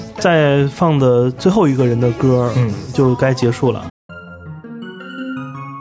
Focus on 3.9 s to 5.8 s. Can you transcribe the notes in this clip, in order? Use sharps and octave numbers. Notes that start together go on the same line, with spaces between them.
F2 F6
F2
D#3
A#3
F#3 F#6
C4 F6
F#6
C4 F6
C#3 D#6
C#3 C#6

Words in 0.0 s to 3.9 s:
在放的最后一个人的歌，嗯，就该结束了。